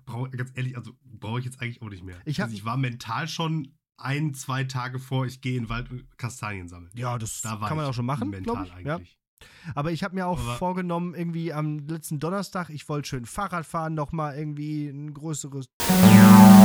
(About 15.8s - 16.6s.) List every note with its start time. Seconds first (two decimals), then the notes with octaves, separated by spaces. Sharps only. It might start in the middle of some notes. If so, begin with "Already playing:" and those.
Already playing: A#3
15.88 F#3
16.03 A2 G3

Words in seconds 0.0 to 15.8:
brauche ganz ehrlich, also brauche ich jetzt eigentlich auch nicht mehr. Ich hab- also ich war mental schon ein, zwei Tage vor, ich gehe in den Wald und Kastanien sammeln. ja, das Da kann man auch schon machen, mental glaube ich. Ja. eigentlich. Aber ich habe mir auch Aber- vorgenommen, irgendwie am letzten Donnerstag, ich wollte schön Fahrrad fahren, noch mal irgendwie ein größeres